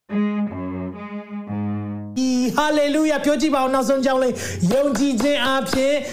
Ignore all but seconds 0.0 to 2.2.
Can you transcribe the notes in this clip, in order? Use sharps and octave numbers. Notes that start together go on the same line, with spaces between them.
G#3
F#2
G#3
G#2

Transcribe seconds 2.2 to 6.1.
ဟာလေလုယာပြောကြည့်ပါဦးနောက်ဆုံးကြောင်းလေးယုံကြည်ခြင်းအပြင်